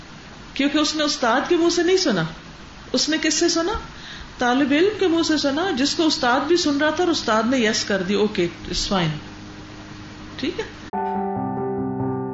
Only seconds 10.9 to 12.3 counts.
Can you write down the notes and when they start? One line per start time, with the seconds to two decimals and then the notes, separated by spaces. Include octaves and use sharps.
10.93 G3 F#5 A5
11.15 G3
11.36 C3
11.57 G3
11.78 C3
12.00 C3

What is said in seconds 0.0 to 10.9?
کیونکہ اس نے استاد کے منہ سے نہیں سنا۔ اس نے کس سے سنا؟ طالب علم کے منہ سے سنا، جس کو استاد بھی سن رہا تھا اور استاد نے یس کر دی اوکے اٹس فائن ٹھیک ہے؟